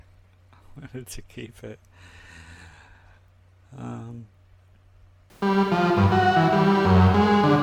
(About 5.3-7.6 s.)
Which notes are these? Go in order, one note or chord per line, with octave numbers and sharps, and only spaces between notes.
G3
F3
G2
F#4
E3
G3
F#2
G#3
D3